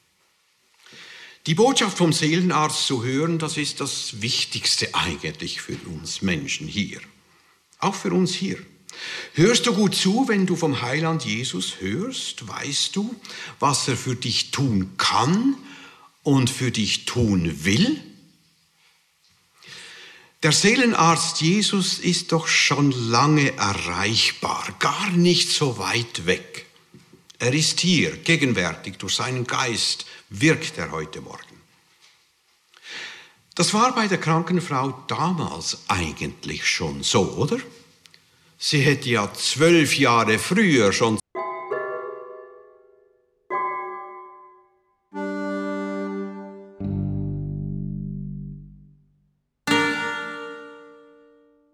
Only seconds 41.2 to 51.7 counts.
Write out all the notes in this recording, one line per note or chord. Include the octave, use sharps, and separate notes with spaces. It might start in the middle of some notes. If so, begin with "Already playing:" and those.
F#4 E5 G5 G#5
G4 G#4 B4 D#5
F#4 D5 G5 D6
G3 D4
G1 G2
D4 A#4